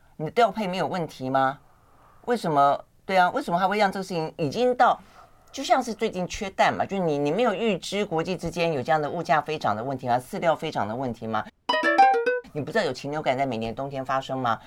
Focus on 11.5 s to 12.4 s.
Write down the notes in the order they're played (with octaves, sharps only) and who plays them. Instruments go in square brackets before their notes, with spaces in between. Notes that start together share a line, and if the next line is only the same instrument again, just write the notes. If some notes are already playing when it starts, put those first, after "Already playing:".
[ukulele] D#5 B5
E4 C#5 D5
C5 G5
A#4
B4